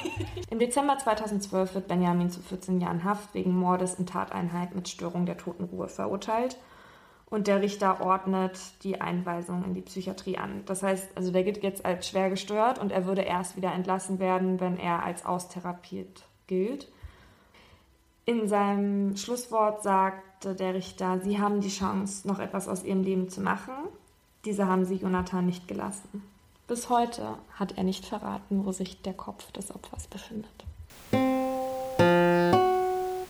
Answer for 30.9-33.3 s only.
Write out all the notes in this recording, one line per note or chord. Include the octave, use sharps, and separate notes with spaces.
C4
F3
F#4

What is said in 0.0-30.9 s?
Im Dezember 2012 wird Benjamin zu 14 Jahren Haft wegen Mordes in Tateinheit mit Störung der Totenruhe verurteilt. Und der Richter ordnet die Einweisung in die Psychiatrie an. Das heißt, also der gilt jetzt als schwer gestört und er würde erst wieder entlassen werden, wenn er als austherapiert gilt. In seinem Schlusswort sagte der Richter, Sie haben die Chance, noch etwas aus Ihrem Leben zu machen. Diese haben Sie Jonathan nicht gelassen. Bis heute hat er nicht verraten, wo sich der Kopf des Opfers befindet.